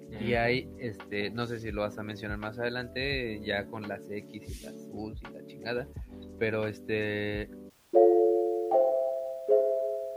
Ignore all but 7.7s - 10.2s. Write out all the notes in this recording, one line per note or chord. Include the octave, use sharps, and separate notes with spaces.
F4 A4 C#5 F5
C5 E5 G5
G#4 C5 E5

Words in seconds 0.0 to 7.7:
Y hay, este, no sé si lo vas a mencionar más adelante, ya con las X y las U y la chingada, pero este,